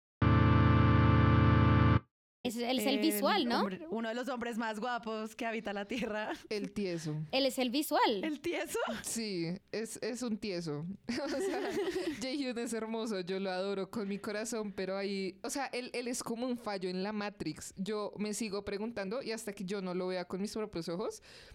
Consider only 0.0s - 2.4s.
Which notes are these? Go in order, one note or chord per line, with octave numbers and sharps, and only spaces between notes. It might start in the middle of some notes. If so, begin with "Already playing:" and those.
E2 A2 C3 D4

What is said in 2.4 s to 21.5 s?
Es- él es el visual, ¿no? hombre- uno de los hombres más guapos que habita la tierra. El tieso. Él es el visual. El tieso. Sí, es, es un tieso. o sea, Jaehyun es hermoso, yo lo adoro con mi corazón, pero ahí, o sea, él, él es como un fallo en la Matrix. Yo me sigo preguntando y hasta que yo no lo vea con mis propios ojos,